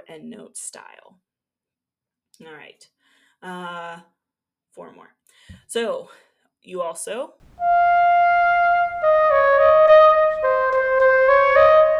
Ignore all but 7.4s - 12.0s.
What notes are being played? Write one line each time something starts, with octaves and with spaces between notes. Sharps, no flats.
F5
D#5
C#5
D#5
D#5
C5
C5
C5
C#5
D#5